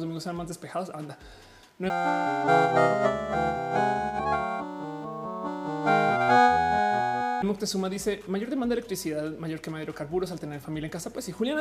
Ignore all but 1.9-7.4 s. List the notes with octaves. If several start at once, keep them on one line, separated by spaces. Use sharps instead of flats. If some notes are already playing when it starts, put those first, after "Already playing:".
Already playing: F3 F5 G5
D4
C#3
E3 F5 G5
C3
D#5 F5
G#3
D5 E5
D2
E3 F5 G5
C3
G#3 F#5 G#5
D2
A3 G5
G#5
F5 G5
F#3
D4
D#3
A3
F#3
D4
D#3
G#3 F5 G5
B2
G5
B3 F#5 G#5
E2
G#3
B2
B3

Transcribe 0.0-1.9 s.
los domingos eran más despejados. Anda. Noé